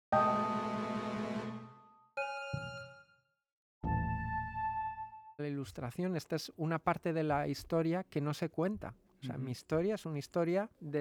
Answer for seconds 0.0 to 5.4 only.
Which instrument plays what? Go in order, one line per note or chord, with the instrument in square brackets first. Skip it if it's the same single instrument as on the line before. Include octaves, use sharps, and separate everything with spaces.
[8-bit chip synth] B2 G#3 A3 [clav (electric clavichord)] D#5 G5 [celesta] A5 D#6
[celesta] C#5 G#5 D#7 [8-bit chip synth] F6
[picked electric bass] D#1 A1 [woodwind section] A5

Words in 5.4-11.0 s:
la ilustración, esta es una parte de la historia que no se cuenta. O sea, mi historia es una historia de